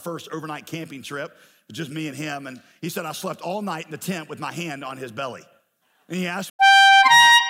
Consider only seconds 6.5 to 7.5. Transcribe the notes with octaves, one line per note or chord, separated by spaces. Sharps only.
G5
C6
A#5